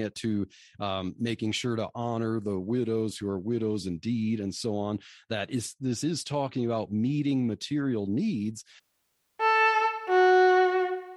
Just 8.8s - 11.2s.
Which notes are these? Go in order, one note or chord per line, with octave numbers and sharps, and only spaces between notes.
A4
F#4